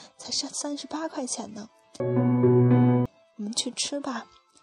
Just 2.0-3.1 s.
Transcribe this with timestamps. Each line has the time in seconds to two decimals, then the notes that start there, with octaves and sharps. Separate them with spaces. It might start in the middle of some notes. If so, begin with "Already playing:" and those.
Already playing: B2 C#5
2.16 B3
2.43 B2
2.71 B3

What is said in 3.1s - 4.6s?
我们去吃吧。”